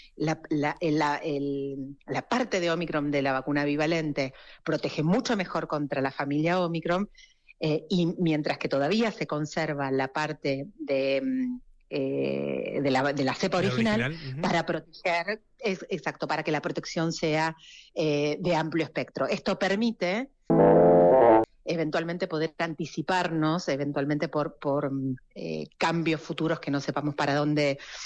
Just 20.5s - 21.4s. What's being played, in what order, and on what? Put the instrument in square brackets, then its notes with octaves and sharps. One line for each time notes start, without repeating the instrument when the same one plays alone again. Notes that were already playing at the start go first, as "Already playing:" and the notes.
Already playing: [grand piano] E3 A3 C4 E4
[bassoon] G2
F2
C3
A#2
A2